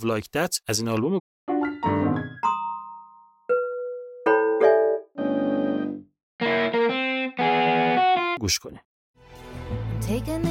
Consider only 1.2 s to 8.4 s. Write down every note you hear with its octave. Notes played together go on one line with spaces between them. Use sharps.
D4 F4 F#4
A5 F6 B6
G2 D#3 A3 A#5
G#2 B2 D#3 C4
G#6
A#5 C6 D#6
B4
E4 A4 C5 C#5 G5 B5
G4 A4 C#5 D5 E5 G#5
G1 A3 C#4 D#5 G5
A#3 E4
A#3 A#4
C4
B3 G#4
F#4
F4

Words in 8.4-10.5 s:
گوش کنیم Taken